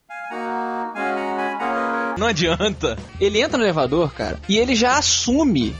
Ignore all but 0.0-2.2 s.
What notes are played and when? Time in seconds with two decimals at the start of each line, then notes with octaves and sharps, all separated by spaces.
0.09 F5 G#5
0.23 G#5
0.30 A#3 D#4 F#4 F#5 A#5
0.95 G#3 C#4 F#4 F5 G#5
1.16 F#5 A#5
1.38 G#5 B5
1.59 A#3 C#4 F4 G#4 F#5 A#5
1.70 C#5
1.76 B4 D#5
1.92 A#4 C#5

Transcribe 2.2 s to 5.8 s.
Não adianta. Ele entra no elevador, cara, e ele já assume